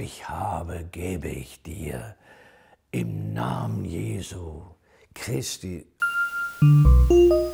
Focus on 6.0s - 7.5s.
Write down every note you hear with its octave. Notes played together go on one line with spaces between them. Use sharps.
F6
D3
B1
F4
D#5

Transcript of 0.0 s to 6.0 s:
ich habe, gebe ich dir. Im Namen Jesu, Christi